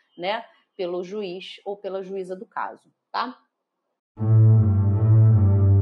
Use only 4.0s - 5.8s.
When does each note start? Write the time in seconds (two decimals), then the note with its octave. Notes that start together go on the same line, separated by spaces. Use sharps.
4.19 A2
4.56 G2
4.93 A2
5.31 G2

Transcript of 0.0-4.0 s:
né? Pelo juiz ou pela juíza do caso, tá?